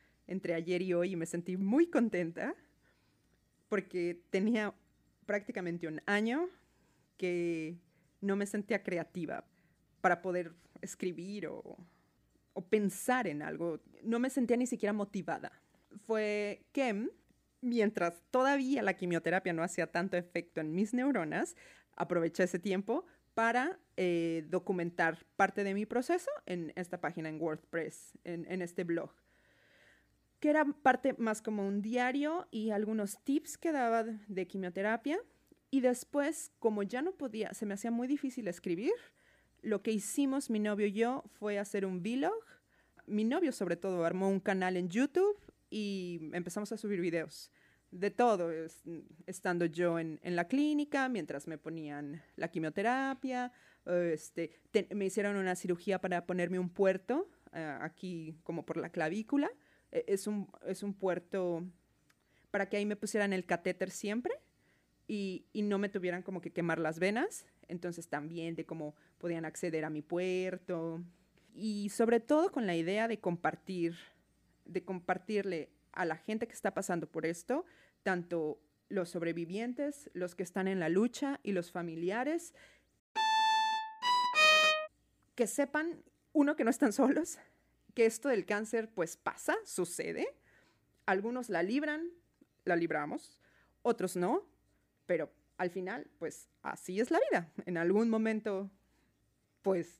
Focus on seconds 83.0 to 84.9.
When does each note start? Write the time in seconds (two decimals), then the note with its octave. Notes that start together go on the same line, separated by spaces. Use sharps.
83.16 A5
84.03 B5
84.35 D#5